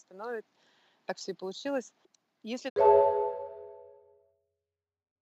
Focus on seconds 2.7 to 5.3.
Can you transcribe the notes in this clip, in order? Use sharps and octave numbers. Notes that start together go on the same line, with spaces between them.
G#4 B4 C#5 E5 A5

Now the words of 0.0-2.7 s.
остановит. Так все и получилось. Если